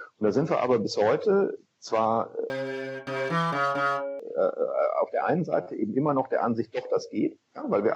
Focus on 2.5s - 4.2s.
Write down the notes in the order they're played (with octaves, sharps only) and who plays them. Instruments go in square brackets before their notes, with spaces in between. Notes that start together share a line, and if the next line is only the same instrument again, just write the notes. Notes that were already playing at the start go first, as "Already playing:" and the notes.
Already playing: [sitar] C3
C3
E3
C#3
C#3